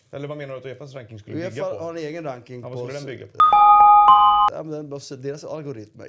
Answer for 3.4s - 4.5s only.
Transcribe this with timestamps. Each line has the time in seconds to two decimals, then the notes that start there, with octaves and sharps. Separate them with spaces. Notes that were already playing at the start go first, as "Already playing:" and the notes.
Already playing: D#6
3.53 G#5
3.80 G#5
4.08 C6